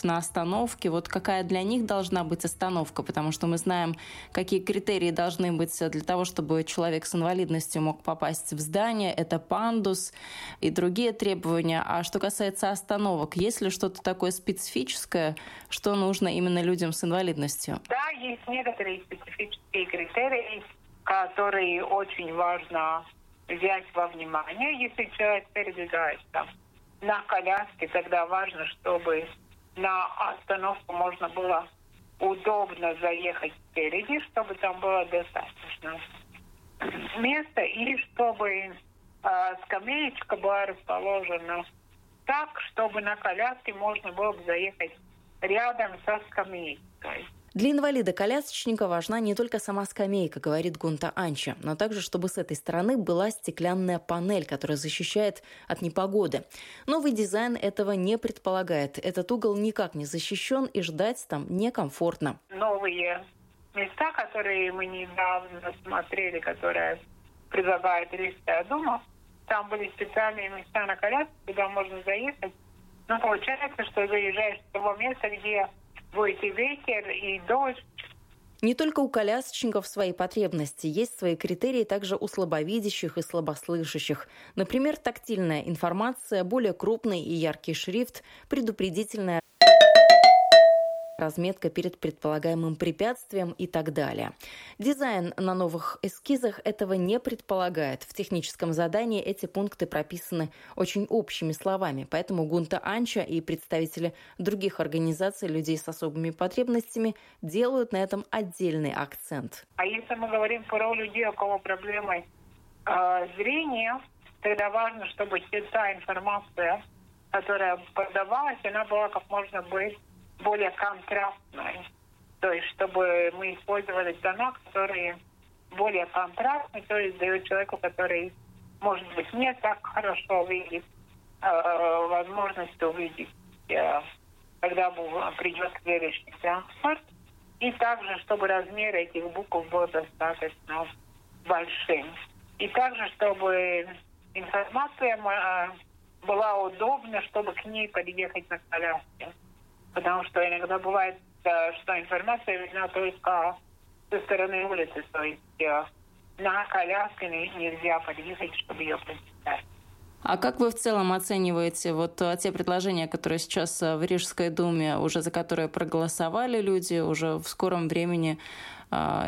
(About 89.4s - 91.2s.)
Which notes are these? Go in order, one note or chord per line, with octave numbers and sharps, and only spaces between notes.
F5
E5
D#5
E5
F5
F#5
E5